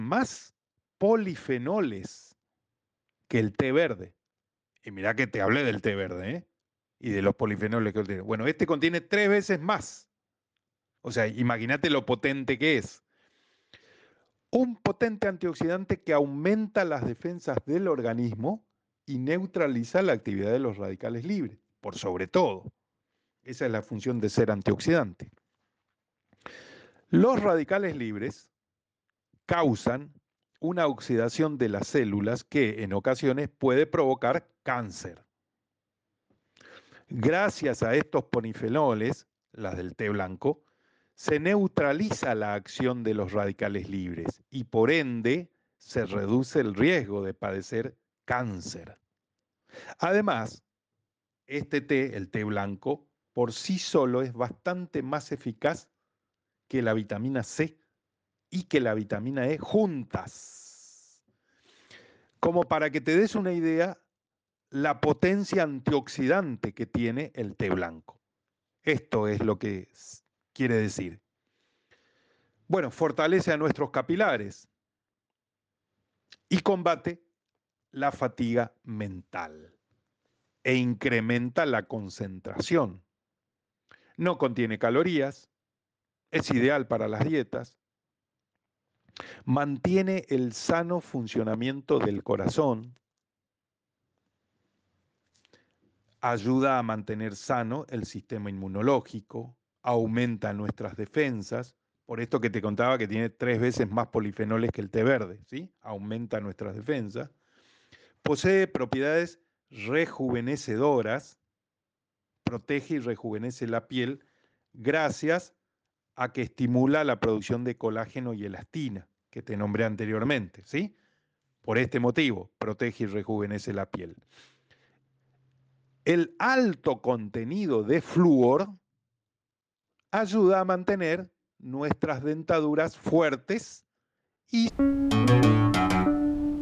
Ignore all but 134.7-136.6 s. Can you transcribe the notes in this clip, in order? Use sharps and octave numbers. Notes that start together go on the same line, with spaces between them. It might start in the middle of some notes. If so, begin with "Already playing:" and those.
C#4
A2
B2 B3
C#4
A2 D4
F#2
F#2
D4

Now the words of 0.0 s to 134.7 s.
más polifenoles que el té verde. Y mira que te hablé del té verde, ¿eh? Y de los polifenoles que tiene. Bueno, este contiene tres veces más. O sea, imagínate lo potente que es. Un potente antioxidante que aumenta las defensas del organismo y neutraliza la actividad de los radicales libres, por sobre todo. Esa es la función de ser antioxidante. Los radicales libres causan una oxidación de las células que en ocasiones puede provocar cáncer. Gracias a estos ponifenoles, las del té blanco, se neutraliza la acción de los radicales libres y por ende se reduce el riesgo de padecer cáncer. Además, este té, el té blanco, por sí solo es bastante más eficaz que la vitamina C y que la vitamina E juntas. Como para que te des una idea, la potencia antioxidante que tiene el té blanco. Esto es lo que quiere decir. Bueno, fortalece a nuestros capilares y combate la fatiga mental e incrementa la concentración. No contiene calorías, es ideal para las dietas, mantiene el sano funcionamiento del corazón, ayuda a mantener sano el sistema inmunológico, aumenta nuestras defensas, por esto que te contaba que tiene tres veces más polifenoles que el té verde, ¿sí? Aumenta nuestras defensas. Posee propiedades rejuvenecedoras, protege y rejuvenece la piel gracias a que estimula la producción de colágeno y elastina, que te nombré anteriormente, ¿sí? Por este motivo, protege y rejuvenece la piel. El alto contenido de flúor ayuda a mantener nuestras dentaduras fuertes y